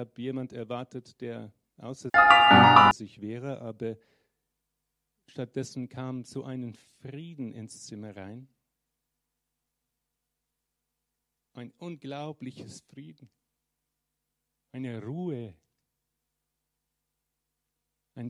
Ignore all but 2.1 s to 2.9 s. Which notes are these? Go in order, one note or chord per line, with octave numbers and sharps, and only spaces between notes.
F5 G#5 D#6 F6 A6
D6 B6 F7
G2 B2 F#5 F#6
A#5
B5 D6 E6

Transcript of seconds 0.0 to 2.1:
habe jemand erwartet, der außer